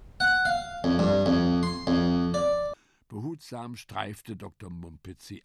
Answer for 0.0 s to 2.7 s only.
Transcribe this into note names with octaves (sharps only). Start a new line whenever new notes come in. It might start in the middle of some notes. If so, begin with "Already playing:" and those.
F#5
F5
F2
G2
F2
C6
F2
D5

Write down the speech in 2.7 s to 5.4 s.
Behutsam streifte Dr. Mumpitz sie